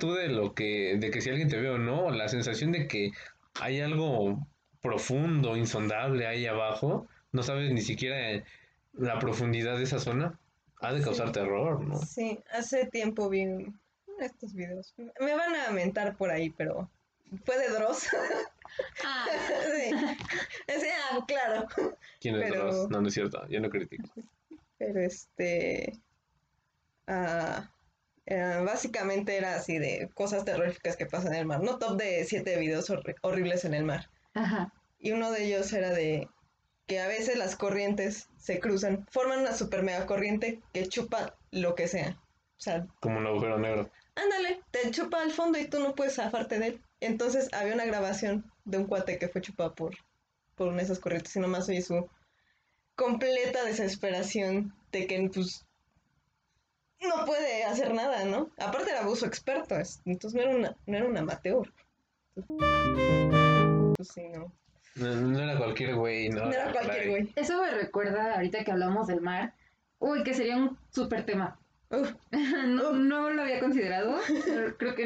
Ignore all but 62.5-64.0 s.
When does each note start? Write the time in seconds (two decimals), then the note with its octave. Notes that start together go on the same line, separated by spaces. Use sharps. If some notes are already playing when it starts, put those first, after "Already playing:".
Already playing: D#4
62.60 D2 D5
62.84 C3
62.96 C5
63.08 D#3
63.32 D#3 D5
63.56 G#3
63.80 G#3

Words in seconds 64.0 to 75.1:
pues sí, no. No, no era cualquier güey, no. No era cualquier güey. Eso me recuerda ahorita que hablamos del mar. Uy, que sería un súper tema. Uf, no, no lo había considerado. Creo que